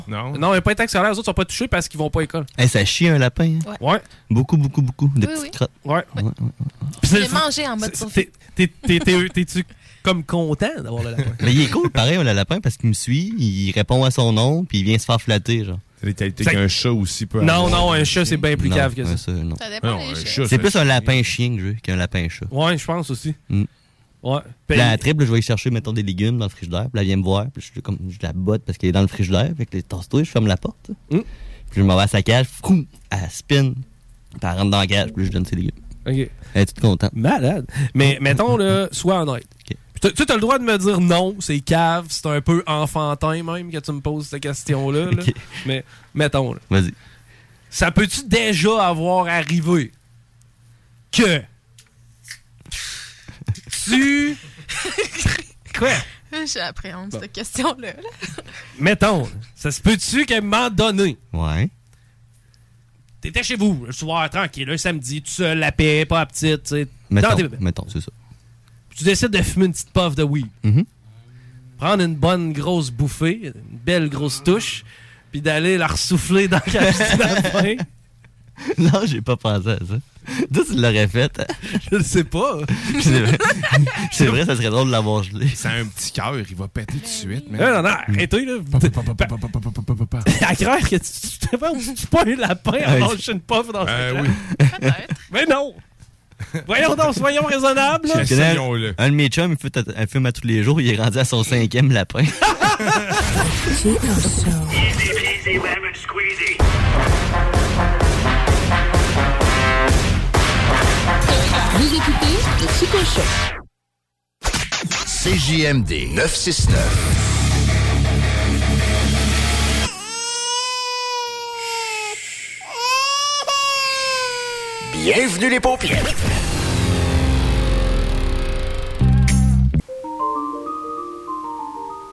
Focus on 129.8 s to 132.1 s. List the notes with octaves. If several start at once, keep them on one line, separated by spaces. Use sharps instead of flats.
C5
D#4 A#5
A4 D5 C6
D4 D6
F4 A#4 D5
D#4 D#6
A#4 D5
D#6
F4 D6
A#4 D5
D#4 C6
A#4 D5 A#5
D4 A5
G4 A#4 A#5
G4 D#6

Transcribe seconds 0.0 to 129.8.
Non? Non, il n'y a pas de taxes scolaires. Les autres sont pas touchés parce qu'ils vont pas à l'école. Hey, ça chie un lapin. hein? Ouais. Beaucoup, beaucoup, beaucoup de Oui, petites oui. crottes. Ouais. Ouais, ouais. Puis Je c'est l'ai mangé en mode c'est- survie. t'es- t'es- t'es- t'es- T'es-tu comme content d'avoir le lapin? Mais il est cool, pareil, le lapin, parce qu'il me suit, il répond à son nom, puis il vient se faire flatter, genre. Qu'un chat aussi peut Non, avoir. non, un chat, c'est bien plus Non, cave que ouais, ça. non. Ça dépend des C'est plus un lapin chien que je veux qu'un lapin chat. Ouais, je pense aussi. Mm. Ouais. Puis la triple, je vais y chercher, mettons, des légumes dans le frigidaire. Puis là, elle vient me voir. Puis je, comme, je la botte parce qu'elle est dans le frigidaire. Fait que tasse-toi, je ferme la porte. Mm. Puis je m'en vais à sa cage. Fou, elle spin. Puis elle rentre dans la cage. Puis je donne ses légumes. OK. Elle est toute contente. Malade. Mais mettons, là, sois honnête. Tu as le droit de me dire non, c'est cave, c'est un peu enfantin même que tu me poses cette question-là. là. Mais mettons, là. Vas-y. ça peut-tu déjà avoir arrivé que tu... Quoi? J'appréhende cette question-là. là. Mettons, ça se peut-tu qu'à un moment donné, Ouais. t'étais chez vous, le soir, tranquille, un samedi, tout seul, la paix, pas la petite, tu sais. Mettons, mettons, c'est ça. Tu décides de fumer une petite puff de weed. Mhm. prendre une bonne grosse bouffée, une belle grosse touche, puis d'aller la ressouffler dans fin. Non, j'ai pas pensé à ça. Toi, tu l'aurais fait. hein? Je ne sais pas. C'est vrai. C'est vrai, ça serait drôle de l'avoir gelé. C'est un petit cœur, il va péter tout de suite. Non, non, non, arrêtez, là. À croire que tu tu te penses que tu pas un lapin Ouais. manger une puff dans Euh, oui. Mais non! Voyons donc, soyons raisonnables. là. Je connais un, un de mes chums, il fait un film à tous les jours, il est rendu à son cinquième lapin. Chico Show. Easy peasy lemon squeezy. Vous écoutez le Chico Show. CJMD 969. Bienvenue les paupières.